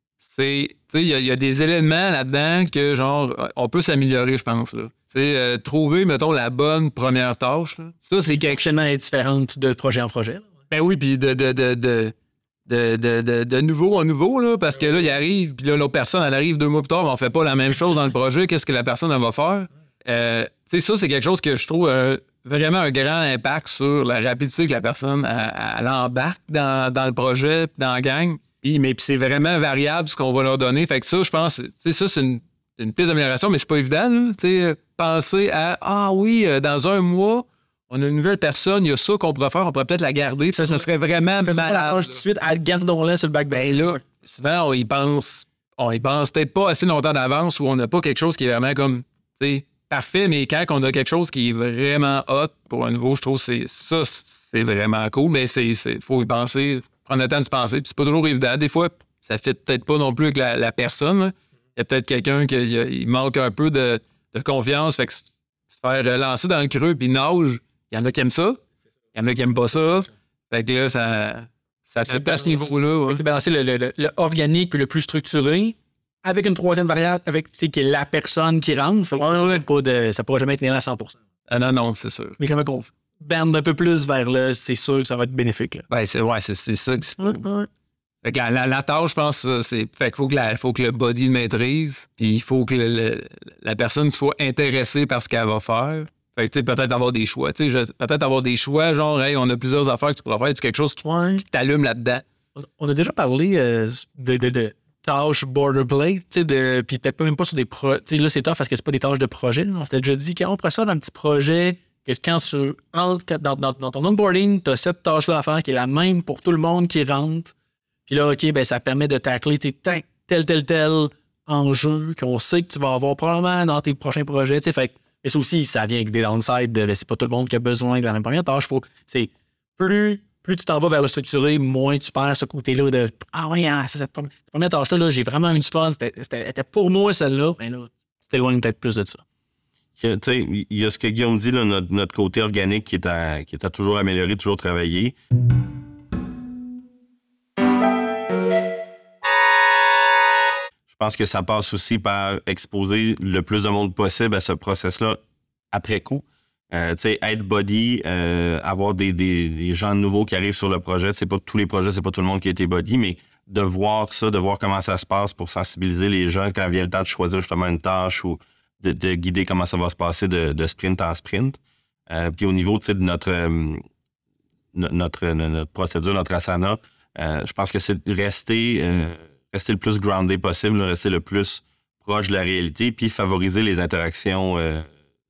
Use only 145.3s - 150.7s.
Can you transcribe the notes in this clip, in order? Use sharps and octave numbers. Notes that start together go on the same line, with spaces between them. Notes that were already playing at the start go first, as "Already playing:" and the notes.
B2
D4
B3
G2 G3 B3
A4 E5 G5
F#3 A#4
E5
G#4 B4 C#5 A5 A#5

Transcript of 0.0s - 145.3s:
c'est. Il y, y a des éléments là-dedans que, genre, on peut s'améliorer, je pense. Là. Euh, trouver, mettons, la bonne première tâche. là. Ça, c'est quelque Extrêmement différente de projet en projet. là. ben oui, puis de, de, de, de, de, de, de, nouveau en nouveau, là, parce que là, il arrive, puis là, l'autre personne, elle arrive deux mois plus tard, mais on fait pas la même chose dans le projet. Qu'est-ce que la personne, elle va faire? Euh, tu sais, ça, c'est quelque chose que je trouve euh, vraiment un grand impact sur la rapidité que la personne, elle, elle embarque dans, dans le projet, dans la gang. Puis, mais c'est vraiment variable ce qu'on va leur donner. Fait que ça, je pense, ça, c'est une, une piste d'amélioration, mais c'est pas évident, là. Tu sais, penser à, ah oui, euh, dans un mois, on a une nouvelle personne, il y a ça qu'on pourrait faire, on pourrait peut-être la garder, ça, ça serait vraiment malade. tout de suite, ah, gardons-la sur le back Ben là, souvent, on y pense, on y pense peut-être pas assez longtemps d'avance où on n'a pas quelque chose qui est vraiment comme, tu sais, parfait, mais quand on a quelque chose qui est vraiment hot pour un nouveau, je trouve que c'est ça, c'est vraiment cool, mais c'est, c'est, faut y penser, prendre le temps de se penser, puis c'est pas toujours évident. Des fois, ça fait peut-être pas non plus avec la, la personne. là. Il y a peut-être quelqu'un qui il, manque un peu de, de confiance, fait que se faire lancer dans le creux puis nage, il y en a qui aiment ça, il y en a qui aiment pas ça. Fait que là, ça, ça se à ce niveau-là. ouais. C'est balancer le, le- le- le organique puis le plus structuré avec une troisième variable, avec qui est la personne qui rentre. Fait que ça, c'est pas de- ça pourra jamais être né à 100 Ah non, non, c'est sûr. Mais quand même qu'on bande un peu plus vers là, c'est sûr que ça va être bénéfique. Là. Ben, c'est, ouais, c'est, c'est ça qui se Fait que la, la, la tâche, je pense, c'est. Fait qu'il faut que, la, faut que le body le maîtrise, puis il faut que le- le- la personne soit intéressée par ce qu'elle va faire. Fait que, tu sais, peut-être avoir des choix. Tu sais, peut-être avoir des choix, genre, hey, on a plusieurs affaires que tu pourras faire, tu quelque chose qui, Ouais. qui t'allume là-dedans. On- On a déjà parlé euh, de, de, de tâches boilerplate, tu sais, de, puis peut-être même pas sur des projets. Tu sais, là, c'est tough parce que c'est pas des tâches de projet. là. On s'était déjà dit, quand on prend ça dans un petit projet, que quand tu dans, dans, ton onboarding, tu as cette tâche-là à faire qui est la même pour tout le monde qui rentre. Puis là, OK, ben, ça permet de tacler, tac, tel, tel, tel enjeu qu'on sait que tu vas avoir probablement dans tes prochains projets. Fait mais ça aussi, ça vient avec des downsides de, ben, c'est pas tout le monde qui a besoin de la même première tâche. Faut, plus, plus tu t'en vas vers le structuré, moins tu perds ce côté-là de Ah oui, ah, ça, cette première, tâche-là, là, j'ai vraiment du fun. C'était, pour moi celle-là. Ben là, tu t'éloignes peut-être plus de ça. Il y a ce que Guillaume dit, là, notre, notre côté organique qui est, à, qui est à toujours améliorer, toujours travailler.